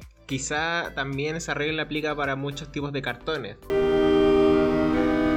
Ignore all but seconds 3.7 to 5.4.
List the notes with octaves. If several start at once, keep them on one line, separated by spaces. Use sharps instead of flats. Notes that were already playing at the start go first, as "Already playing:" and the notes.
Already playing: E2 D#3 D#4 G4
G2 E3 B3 D#4